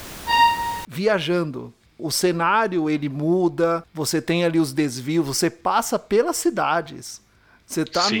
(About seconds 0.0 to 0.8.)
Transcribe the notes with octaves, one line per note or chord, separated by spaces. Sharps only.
A#5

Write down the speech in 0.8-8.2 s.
viajando. O cenário ele muda, você tem ali os desvios, você passa pelas cidades. Você tá Sim.